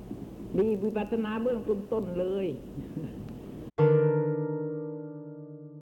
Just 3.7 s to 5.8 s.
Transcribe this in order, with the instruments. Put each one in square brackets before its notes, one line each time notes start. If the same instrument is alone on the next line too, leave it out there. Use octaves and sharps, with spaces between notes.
[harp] D3 D#3 D4 A#4 B4